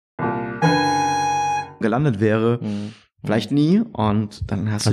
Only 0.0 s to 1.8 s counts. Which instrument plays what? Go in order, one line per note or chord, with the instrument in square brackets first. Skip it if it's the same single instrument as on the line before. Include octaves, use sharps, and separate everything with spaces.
[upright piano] C2 A#2
[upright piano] F#1 D2 B4 [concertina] G#5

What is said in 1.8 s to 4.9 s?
gelandet wäre, vielleicht nie und dann hast du Mhm.